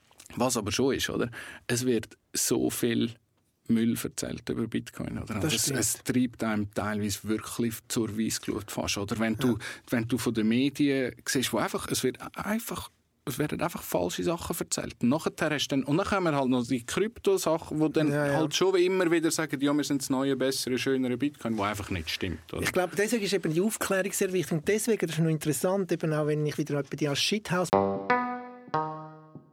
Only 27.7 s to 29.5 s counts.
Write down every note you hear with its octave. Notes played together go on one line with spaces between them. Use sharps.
G2
B3
D#3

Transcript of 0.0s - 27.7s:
Was aber schon ist, oder? es wird so viel Müll erzählt über Bitcoin. Oder? Das es, es, treibt einem teilweise wirklich zur Weissglut fast. Oder wenn, ja. du, wenn du von den Medien siehst, wo einfach, es wird einfach es werden einfach falsche Sachen erzählt. Und nachher hast dann, und dann kommen halt noch die Krypto-Sachen, die dann ja, ja. halt schon wie immer wieder sagen, ja, wir sind das neue, bessere, schönere Bitcoin, was einfach nicht stimmt. Oder? Ich glaube, deswegen ist eben die Aufklärung sehr wichtig. Und deswegen ist es noch interessant, eben auch wenn ich wieder bei dir als Shithouse